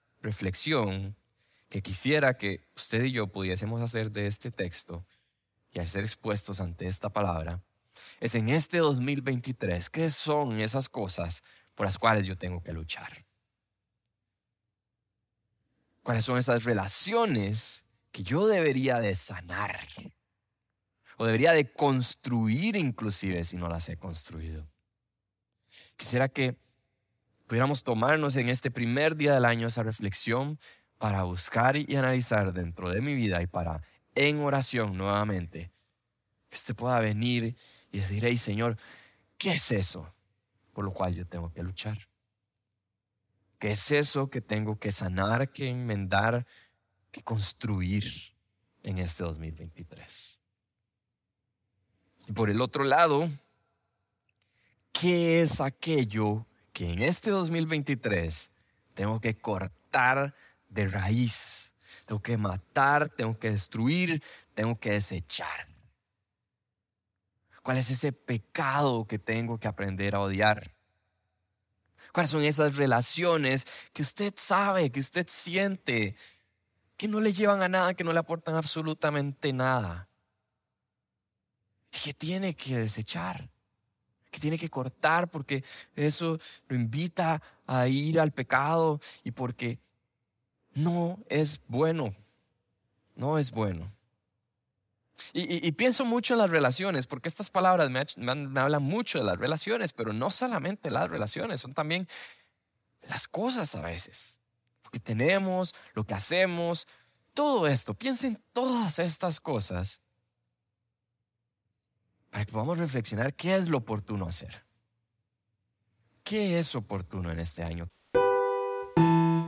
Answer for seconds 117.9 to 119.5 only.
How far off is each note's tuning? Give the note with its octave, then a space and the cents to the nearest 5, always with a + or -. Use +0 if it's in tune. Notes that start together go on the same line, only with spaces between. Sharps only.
G4 +5 B4 +0
E3 +5 A5 +0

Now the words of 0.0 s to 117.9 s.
reflexión que quisiera que usted y yo pudiésemos hacer de este texto y a ser expuestos ante esta palabra es en este 2023, ¿qué son esas cosas por las cuales yo tengo que luchar? ¿Cuáles son esas relaciones que yo debería de sanar? O debería de construir inclusive si no las he construido. Quisiera que pudiéramos tomarnos en este primer día del año esa reflexión para buscar y analizar dentro de mi vida y para en oración nuevamente que usted pueda venir y decir, hey Señor, ¿qué es eso por lo cual yo tengo que luchar? ¿Qué es eso que tengo que sanar, que enmendar, que construir en este 2023? Y por el otro lado, ¿qué es aquello que en este 2023 tengo que cortar de raíz? Tengo que matar, tengo que destruir, tengo que desechar. ¿Cuál es ese pecado que tengo que aprender a odiar? ¿Cuáles son esas relaciones que usted sabe, que usted siente, que no le llevan a nada, que no le aportan absolutamente nada? Y que tiene que desechar, que tiene que cortar porque eso lo invita a ir al pecado y porque no es bueno, no es bueno. Y, pienso mucho en las relaciones, porque estas palabras me, hablan mucho de las relaciones, pero no solamente las relaciones, son también las cosas a veces. Lo que tenemos, lo que hacemos, todo esto. Piensen en todas estas cosas para que podamos reflexionar qué es lo oportuno hacer. ¿Qué es oportuno en este año?